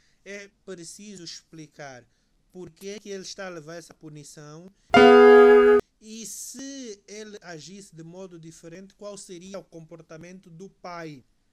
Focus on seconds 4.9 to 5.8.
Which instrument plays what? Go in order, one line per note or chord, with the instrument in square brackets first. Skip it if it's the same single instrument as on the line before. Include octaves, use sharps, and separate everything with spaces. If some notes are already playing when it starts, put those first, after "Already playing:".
[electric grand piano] B3 F5 [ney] G#4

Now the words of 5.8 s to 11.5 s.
e se ele agisse de modo diferente, qual seria o comportamento do pai?